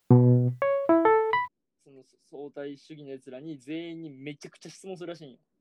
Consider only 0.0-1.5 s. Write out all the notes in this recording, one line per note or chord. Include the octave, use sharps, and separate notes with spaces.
B2
C#5
E4
A4
B5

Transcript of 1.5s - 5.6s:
その相対主義のやつらに全員にめちゃくちゃ質問するらしいんよ。